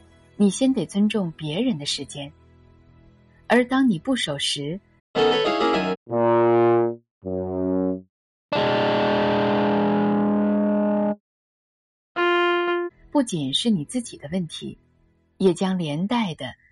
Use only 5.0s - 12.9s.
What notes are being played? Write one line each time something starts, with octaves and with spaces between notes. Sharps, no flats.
D#3 B3 C#4 D#4 A4
A4 B4 C#5
D#4 E4 G#4 C#5 F5
A#3 C#4 E4 G#4 A#4
F#2 D#3 E5 G#5
A#2
F#2
G#3 D4
F4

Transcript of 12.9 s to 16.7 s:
不仅是你自己的问题，也将连带的